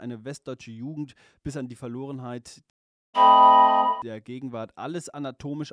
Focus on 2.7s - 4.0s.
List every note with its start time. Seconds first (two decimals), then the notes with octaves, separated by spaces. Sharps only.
3.15 A3 C4 D#5 B5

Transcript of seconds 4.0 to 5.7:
der Gegenwart alles anatomisch